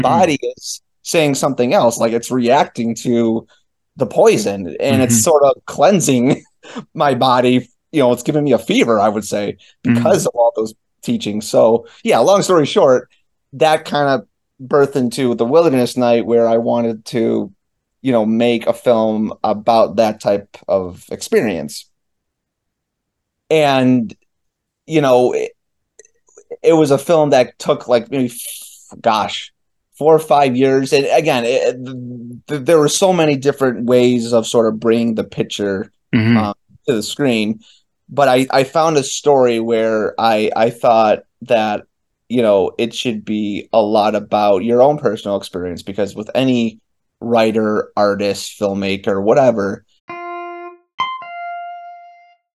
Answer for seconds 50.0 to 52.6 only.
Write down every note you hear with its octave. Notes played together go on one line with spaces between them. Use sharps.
F4
C6
F5